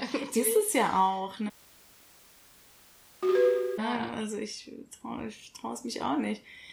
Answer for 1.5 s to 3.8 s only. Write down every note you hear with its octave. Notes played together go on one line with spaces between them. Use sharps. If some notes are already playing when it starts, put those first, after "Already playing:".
F#4
G4
B4